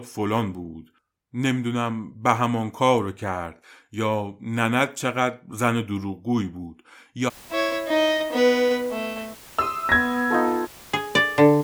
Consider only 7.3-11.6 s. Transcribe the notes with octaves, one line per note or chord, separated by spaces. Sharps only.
E4 C#5
D#4 D#5
B3 B4
A3
E5 C6 D#6 E6
B3 G#6 A#6
D#4 F4 A4
G#4
D5
D3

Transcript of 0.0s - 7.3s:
فلان بود نمی‌دونم به همان کار رو کرد یا ننت چقدر زن دروغگوی بود یا